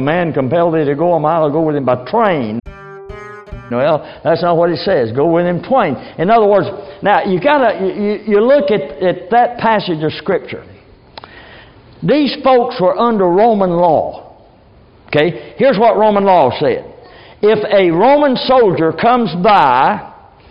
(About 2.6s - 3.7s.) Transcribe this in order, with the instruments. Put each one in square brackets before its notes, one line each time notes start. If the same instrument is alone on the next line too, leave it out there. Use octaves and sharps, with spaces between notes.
[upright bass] D3 [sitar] G3
[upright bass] B2 [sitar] G#3
[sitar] G#3
[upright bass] B2 [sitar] G3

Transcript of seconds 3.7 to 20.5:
Well, that's not what it says. Go with him twain. In other words, now you gotta you, you look at, at that passage of Scripture. These folks were under Roman law. Okay, here's what Roman law said. If a Roman soldier comes by